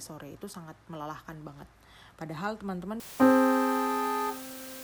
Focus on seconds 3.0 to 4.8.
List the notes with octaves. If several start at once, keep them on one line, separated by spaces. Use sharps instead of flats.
C4 G#4 G5 A5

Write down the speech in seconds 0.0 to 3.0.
sore itu sangat melelahkan banget. Padahal teman-teman